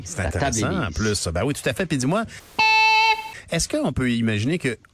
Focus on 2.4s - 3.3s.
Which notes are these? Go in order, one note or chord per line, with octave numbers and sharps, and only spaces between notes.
A4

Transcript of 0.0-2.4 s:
C'est intéressant en plus. Ben oui, tout à fait. Puis dis-moi,